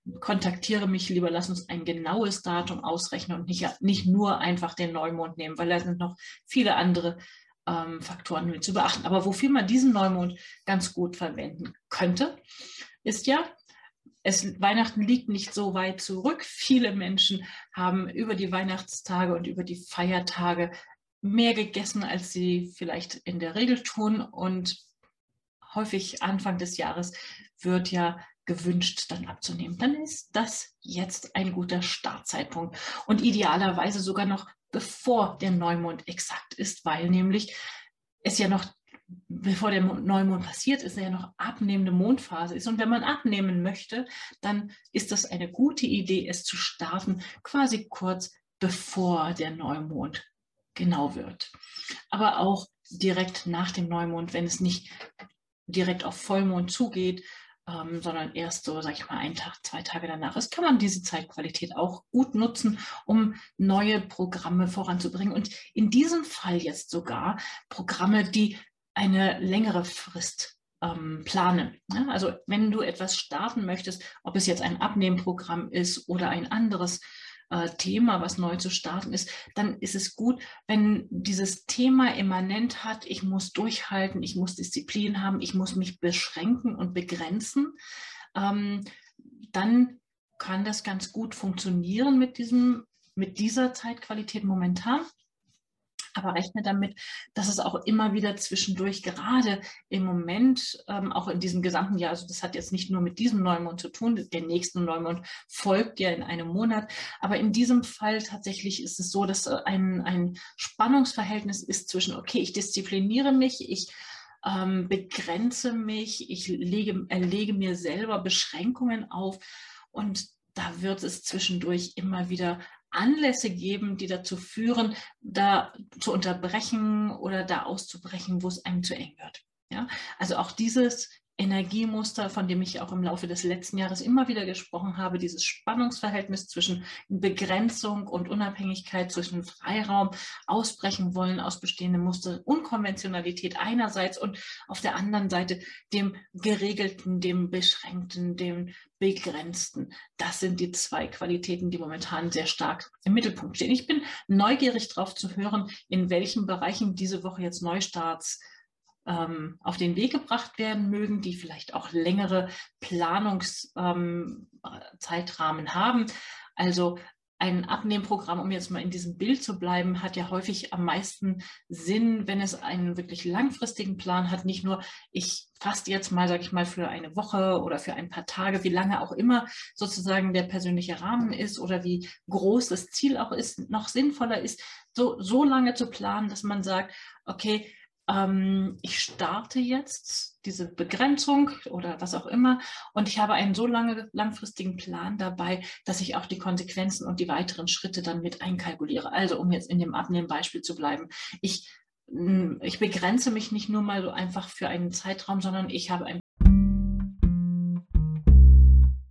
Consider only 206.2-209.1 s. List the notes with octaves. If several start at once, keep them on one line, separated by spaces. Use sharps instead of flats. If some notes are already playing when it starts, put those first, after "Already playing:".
F1 G3
F3
D#3
C2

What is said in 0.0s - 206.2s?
kontaktiere mich lieber, lass uns ein genaues Datum ausrechnen und nicht, nicht nur einfach den Neumond nehmen, weil da sind noch viele andere ähm, Faktoren mit zu beachten. Aber wofür man diesen Neumond ganz gut verwenden könnte, ist ja, es, Weihnachten liegt nicht so weit zurück. Viele Menschen haben über die Weihnachtstage und über die Feiertage mehr gegessen, als sie vielleicht in der Regel tun. Und häufig Anfang des Jahres wird ja gewünscht, dann abzunehmen. Dann ist das jetzt ein guter Startzeitpunkt und idealerweise sogar noch bevor der Neumond exakt ist, weil nämlich es ja noch bevor der Neumond passiert ist, ja noch abnehmende Mondphase ist. Und wenn man abnehmen möchte, dann ist das eine gute Idee, es zu starten, quasi kurz bevor der Neumond genau wird. Aber auch direkt nach dem Neumond, wenn es nicht direkt auf Vollmond zugeht, ähm, sondern erst so, sag ich mal, einen Tag, zwei Tage danach ist, kann man diese Zeitqualität auch gut nutzen, um neue Programme voranzubringen. Und in diesem Fall jetzt sogar Programme, die eine längere Frist ähm, planen. Ja, also wenn du etwas starten möchtest, ob es jetzt ein Abnehmprogramm ist oder ein anderes äh, Thema, was neu zu starten ist, dann ist es gut, wenn dieses Thema immanent hat, ich muss durchhalten, ich muss Disziplin haben, ich muss mich beschränken und begrenzen, ähm, dann kann das ganz gut funktionieren mit diesem, mit dieser Zeitqualität momentan aber rechne damit, dass es auch immer wieder zwischendurch, gerade im Moment, ähm, auch in diesem gesamten Jahr, also das hat jetzt nicht nur mit diesem Neumond zu tun, der nächste Neumond folgt ja in einem Monat, aber in diesem Fall tatsächlich ist es so, dass äh, ein, ein Spannungsverhältnis ist zwischen, okay, ich diszipliniere mich, ich ähm, begrenze mich, ich lege, erlege mir selber Beschränkungen auf und da wird es zwischendurch immer wieder Anlässe geben, die dazu führen, da zu unterbrechen oder da auszubrechen, wo es einem zu eng wird. Ja, also auch dieses Energiemuster, von dem ich auch im Laufe des letzten Jahres immer wieder gesprochen habe, dieses Spannungsverhältnis zwischen Begrenzung und Unabhängigkeit, zwischen Freiraum, ausbrechen wollen aus bestehenden Mustern, Unkonventionalität einerseits und auf der anderen Seite dem Geregelten, dem Beschränkten, dem Begrenzten. Das sind die zwei Qualitäten, die momentan sehr stark im Mittelpunkt stehen. Ich bin neugierig darauf zu hören, in welchen Bereichen diese Woche jetzt Neustarts ähm, auf den Weg gebracht werden mögen, die vielleicht auch längere Planungszeitrahmen ähm, haben. Also ein Abnehmprogramm, um jetzt mal in diesem Bild zu bleiben, hat ja häufig am meisten Sinn, wenn es einen wirklich langfristigen Plan hat. Nicht nur, ich faste jetzt mal, sage ich mal, für eine Woche oder für ein paar Tage, wie lange auch immer sozusagen der persönliche Rahmen ist oder wie groß das Ziel auch ist, noch sinnvoller ist, so, so lange zu planen, dass man sagt, okay, ähm, ich starte jetzt diese Begrenzung oder was auch immer und ich habe einen so lange langfristigen Plan dabei, dass ich auch die Konsequenzen und die weiteren Schritte dann mit einkalkuliere. Also um jetzt in dem Abnehmbeispiel zu bleiben, ich ich begrenze mich nicht nur mal so einfach für einen Zeitraum, sondern ich habe einen